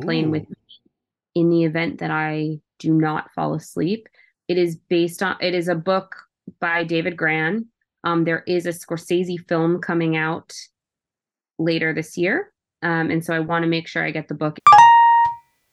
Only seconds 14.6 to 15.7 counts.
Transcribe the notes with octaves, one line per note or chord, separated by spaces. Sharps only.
D6
G#5
A#5